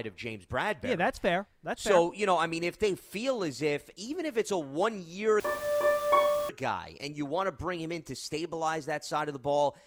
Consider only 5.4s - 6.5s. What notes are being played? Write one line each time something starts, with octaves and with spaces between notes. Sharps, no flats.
D5
D5
C#6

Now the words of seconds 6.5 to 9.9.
guy and you want to bring him in to stabilize that side of the ball,